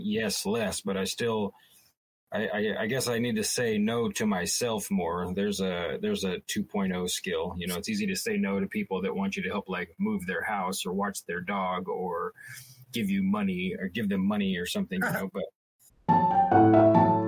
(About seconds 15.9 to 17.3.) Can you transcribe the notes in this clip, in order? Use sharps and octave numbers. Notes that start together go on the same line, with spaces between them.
F#3 A5
G5
A2 F#5
E5
F#3 A5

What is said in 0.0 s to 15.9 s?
yes less, but I still. I, I, I guess I need to say no to myself more. There's a there's a 2.0 skill. You know, it's easy to say no to people that want you to help like move their house or watch their dog or give you money or give them money or something. You know, but